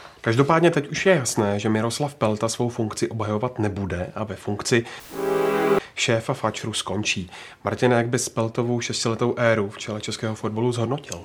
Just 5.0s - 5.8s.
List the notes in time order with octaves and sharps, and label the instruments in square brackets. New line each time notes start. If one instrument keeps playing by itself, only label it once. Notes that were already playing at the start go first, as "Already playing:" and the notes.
[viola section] E3 G#3 C#4 E4 G4